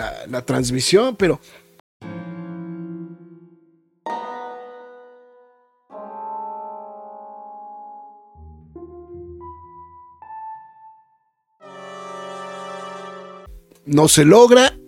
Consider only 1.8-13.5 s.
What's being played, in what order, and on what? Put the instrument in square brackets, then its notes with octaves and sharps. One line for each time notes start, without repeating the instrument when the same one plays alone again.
[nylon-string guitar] E3 F3 C#4 D#4
[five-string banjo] B3 A#5
[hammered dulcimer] G#3 A3 C#4 G4
[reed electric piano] D#2
F4
E2
B5
A5
[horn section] C#3 F#3 G4 D5 E5